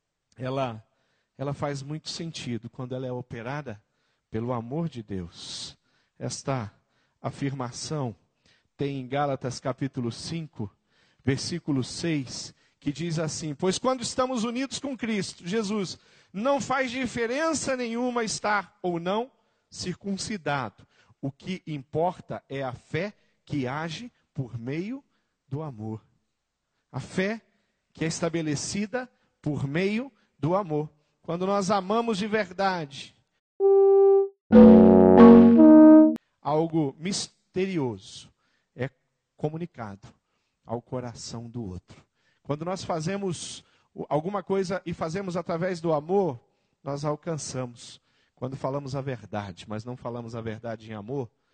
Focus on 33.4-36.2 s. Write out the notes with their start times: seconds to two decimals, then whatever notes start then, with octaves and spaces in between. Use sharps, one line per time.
33.61 G4
34.52 F#2 A3 B4
35.18 A#3 A#4 C#6
35.57 D#4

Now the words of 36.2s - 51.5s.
algo misterioso comunicado ao coração do outro. Quando nós fazemos alguma coisa e fazemos através do amor, nós alcançamos. Quando falamos a verdade, mas não falamos a verdade em amor,